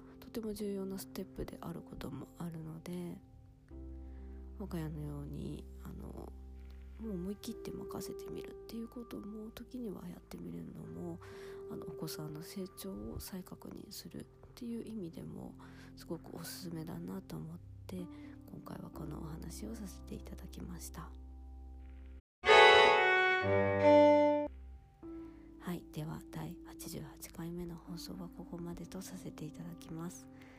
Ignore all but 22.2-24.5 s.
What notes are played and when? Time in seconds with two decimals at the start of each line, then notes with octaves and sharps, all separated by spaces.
22.44 F#4 G#4 A4 B4 C#5 E5
22.86 F#4
23.46 G2
23.80 D4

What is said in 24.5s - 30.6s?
はいでは第88回目の放送はここまでとさせていただきます。